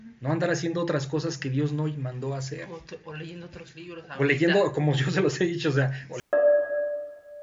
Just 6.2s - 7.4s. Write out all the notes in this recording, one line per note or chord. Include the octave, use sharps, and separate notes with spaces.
D5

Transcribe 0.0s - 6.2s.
No andar haciendo otras cosas que Dios no mandó a hacer. O, leyendo otros libros. O leyendo, como yo se los he dicho, o sea, o Sí.